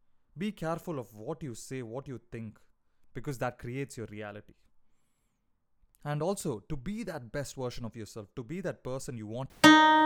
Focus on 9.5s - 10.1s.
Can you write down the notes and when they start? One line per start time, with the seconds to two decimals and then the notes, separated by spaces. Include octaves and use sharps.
9.64 D#4